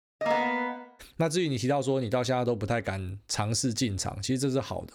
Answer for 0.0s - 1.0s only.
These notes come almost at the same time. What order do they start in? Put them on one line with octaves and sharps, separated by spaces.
D#5 A#3 B3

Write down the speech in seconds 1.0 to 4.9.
那至于你提到说你到现在都不太敢尝试进场，其实这是好的。